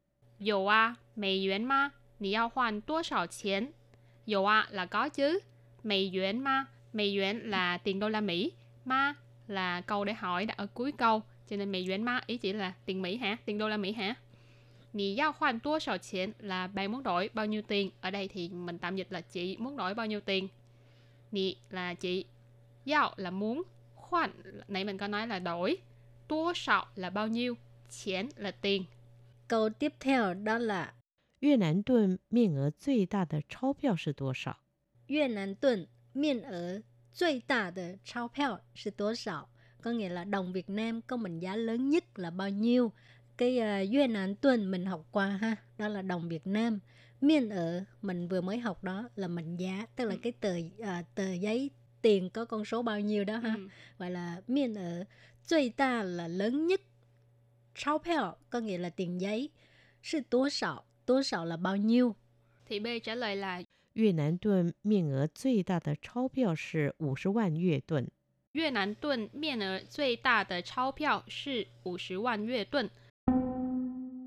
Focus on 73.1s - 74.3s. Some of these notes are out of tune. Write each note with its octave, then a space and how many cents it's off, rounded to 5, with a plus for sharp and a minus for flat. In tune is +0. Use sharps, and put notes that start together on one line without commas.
C4 -45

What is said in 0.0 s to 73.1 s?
有啊，美元吗？你要换多少钱？有啊 là có chứ. Mỹ yuan ma, Mỹ yuan là tiền đô la Mỹ. Ma là câu để hỏi đặt ở cuối câu. Cho nên Mỹ yuan ma ý chỉ là tiền Mỹ hả? Tiền đô la Mỹ hả? Nì giao khoan tua sào tiền là bạn muốn đổi bao nhiêu tiền. Ở đây thì mình tạm dịch là chị muốn đổi bao nhiêu tiền. Nì là chị. Giao là muốn. Khoan, nãy mình có nói là đổi. Tua sào là bao nhiêu. Tiền là tiền. Câu tiếp theo đó là 越南盾面额最大的钞票是多少？越南盾面额最大的钞票是多少? Có nghĩa là đồng Việt Nam có mệnh giá lớn nhất là bao nhiêu? Cái uh,越Nam tuần mình học qua ha, đó là đồng Việt Nam. Miên ở mình vừa mới học đó là mệnh giá, tức là cái tờ à, tờ giấy tiền có con số bao nhiêu đó ha. Ừ. Gọi là miên ở 最大 là lớn nhất. 钞票 có nghĩa là tiền giấy. Sư tố sạo, tố sạo là bao nhiêu? Thì B trả lời là 越南盾面额最大的钞票是五十万越盾。越南盾面额最大的钞票是五十万越盾。